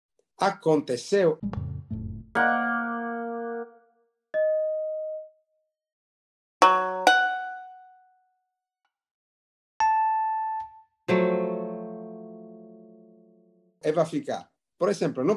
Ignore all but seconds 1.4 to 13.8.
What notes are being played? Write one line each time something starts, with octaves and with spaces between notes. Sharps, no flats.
A1 G3 G#3
F2 A2 C#3
F#1 F2 A2 A3
A#3 F#5
D#5
F#3
F#5
A5
F3 F#3 A3